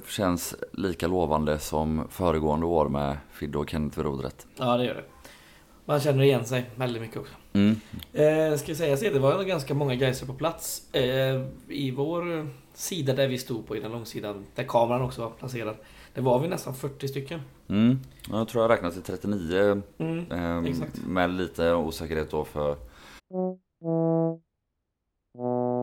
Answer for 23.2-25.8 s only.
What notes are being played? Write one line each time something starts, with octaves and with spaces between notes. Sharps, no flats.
F#3
E3
B2